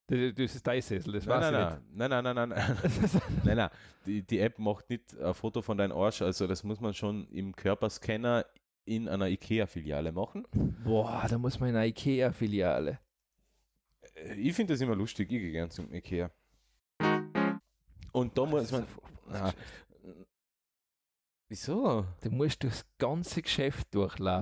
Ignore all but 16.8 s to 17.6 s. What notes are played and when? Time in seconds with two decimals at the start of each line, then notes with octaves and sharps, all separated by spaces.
17.00 D#3 G#3 D#4 F#4
17.35 F3 G#3 C#4